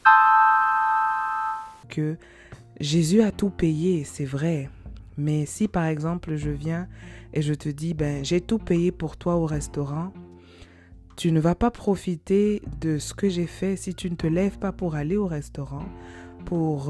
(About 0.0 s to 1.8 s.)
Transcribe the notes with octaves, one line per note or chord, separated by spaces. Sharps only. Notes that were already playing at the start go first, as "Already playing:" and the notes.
A5 C6 D#6 E6 G6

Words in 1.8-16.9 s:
que Jésus a tout payé, c'est vrai. Mais si par exemple je viens et je te dis, ben j'ai tout payé pour toi au restaurant, tu ne vas pas profiter de ce que j'ai fait si tu ne te lèves pas pour aller au restaurant, pour